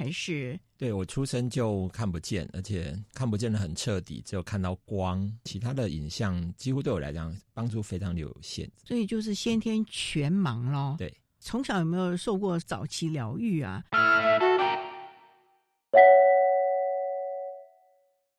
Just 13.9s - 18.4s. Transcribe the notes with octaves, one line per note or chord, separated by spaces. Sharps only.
A3 E4 F6
E5
F#4 A4
D4 A#4 G5
C#5 E5 F#5 B6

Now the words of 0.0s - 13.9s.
还是？对我出生就看不见，而且看不见的很彻底，只有看到光，其他的影像几乎对我来讲帮助非常有限。所以就是先天全盲咯。对。从小有没有受过早期疗愈啊？